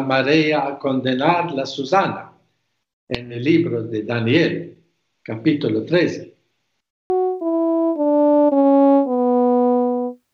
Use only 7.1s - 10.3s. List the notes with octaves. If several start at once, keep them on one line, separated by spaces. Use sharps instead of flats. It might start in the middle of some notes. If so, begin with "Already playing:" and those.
Already playing: F#4
E4
D4
C#4
B3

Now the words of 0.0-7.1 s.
marea a condenar a Susana, en el libro de Daniel, capítulo 13.